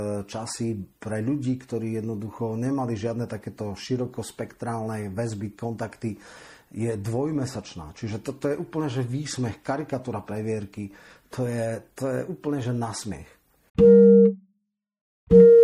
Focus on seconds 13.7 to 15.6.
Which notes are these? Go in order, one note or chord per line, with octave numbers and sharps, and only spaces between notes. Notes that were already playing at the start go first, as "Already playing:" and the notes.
G3 A#4
F#3 A#4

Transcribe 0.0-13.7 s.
časy pre ľudí, ktorí jednoducho nemali žiadne takéto širokospektrálne väzby, kontakty, je dvojmesačná. Čiže toto je úplne, že výsmech, karikatúra previerky, to je, to je úplne, že nasmiech.